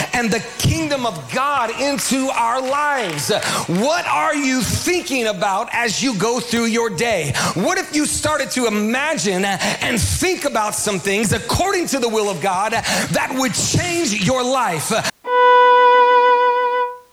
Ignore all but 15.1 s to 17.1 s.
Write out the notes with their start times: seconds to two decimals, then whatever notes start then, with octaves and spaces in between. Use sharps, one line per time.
15.29 B4